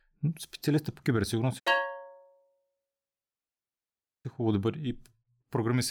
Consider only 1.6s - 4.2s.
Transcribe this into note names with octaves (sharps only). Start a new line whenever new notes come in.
C#5 F5 A#5 C#6 G#6 F7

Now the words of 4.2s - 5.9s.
е хубаво да бъде и програмист